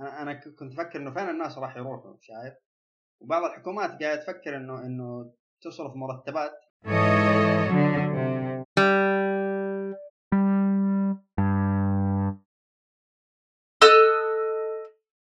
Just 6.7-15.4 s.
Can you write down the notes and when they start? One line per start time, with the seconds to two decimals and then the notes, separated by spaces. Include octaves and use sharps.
6.86 G#2 E3 A4 C#5 D#5
7.69 D3 F#3
8.15 C3
8.77 G3
10.32 G3
11.38 G2
13.82 A4 D#5 E6 F#6